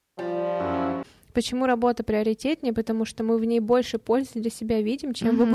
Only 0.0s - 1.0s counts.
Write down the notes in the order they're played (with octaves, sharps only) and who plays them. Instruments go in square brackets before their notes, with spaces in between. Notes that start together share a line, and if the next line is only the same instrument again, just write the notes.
[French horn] F3 [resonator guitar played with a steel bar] G3 [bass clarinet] F4
[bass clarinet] F#2 [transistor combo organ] F#3 C#4 E4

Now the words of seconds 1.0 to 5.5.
Почему работа приоритетнее? Потому что мы в ней больше пользы для себя видим, чем в Мгм.